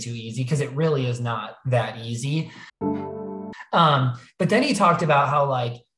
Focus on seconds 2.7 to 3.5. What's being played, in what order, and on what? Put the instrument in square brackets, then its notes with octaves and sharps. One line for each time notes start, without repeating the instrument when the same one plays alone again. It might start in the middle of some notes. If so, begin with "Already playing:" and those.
[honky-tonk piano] G2 D3 A3 A4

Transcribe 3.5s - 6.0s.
Um, but then he talked about how like,